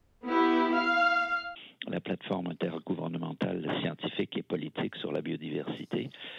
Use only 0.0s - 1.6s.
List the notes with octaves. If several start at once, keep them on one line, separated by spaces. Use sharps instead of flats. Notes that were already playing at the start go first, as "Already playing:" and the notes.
B3 E4 G4
F5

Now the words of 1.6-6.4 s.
la plateforme intergouvernementale scientifique et politique sur la biodiversité.